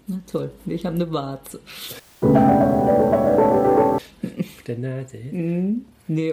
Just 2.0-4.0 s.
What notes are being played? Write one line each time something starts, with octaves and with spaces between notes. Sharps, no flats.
E1 D2 C#3 G4 B4
E5 G5
D5 F#5
C#5 E5
B4 D5
A4 C#5
C#5 E5
B4 D5
A4 C#5
G4 B4
G4 B4
A4 C#5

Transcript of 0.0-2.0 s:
Na toll, ich habe eine Warze.